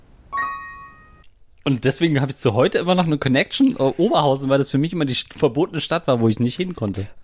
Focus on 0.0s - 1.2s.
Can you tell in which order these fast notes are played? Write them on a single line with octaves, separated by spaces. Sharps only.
C#6 A#6 D#6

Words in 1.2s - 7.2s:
und deswegen habe ich zu heute immer noch eine Connection äh, Oberhausen, weil das für mich immer die verbotene Stadt war, wo ich nicht hin konnte.